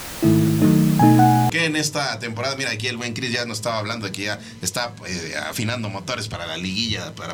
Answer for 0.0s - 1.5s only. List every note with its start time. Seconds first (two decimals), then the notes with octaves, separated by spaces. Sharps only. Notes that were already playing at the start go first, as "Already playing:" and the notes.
0.23 G#2 D#3 A3 E4
0.61 D#3 F#3 A3 D#4
0.99 B2 A3 D#4 G#5
1.19 F#5